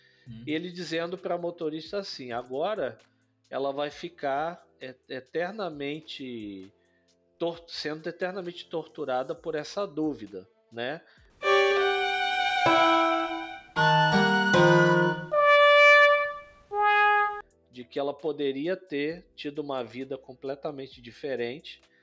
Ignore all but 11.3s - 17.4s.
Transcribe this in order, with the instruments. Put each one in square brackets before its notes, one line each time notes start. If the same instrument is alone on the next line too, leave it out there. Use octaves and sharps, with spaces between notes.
[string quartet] G4 C#5 D5
F#5 G5
[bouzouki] E4
[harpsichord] D#3 [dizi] A5 [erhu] F#6
[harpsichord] G3 A#3 A#5 [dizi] F#5
[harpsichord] D#3 [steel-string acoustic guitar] F3 [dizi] B5
[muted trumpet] D5
G#4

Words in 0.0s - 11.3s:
hum. ele dizendo para a motorista assim: agora ela vai ficar eternamente sendo eternamente torturada por essa dúvida, né?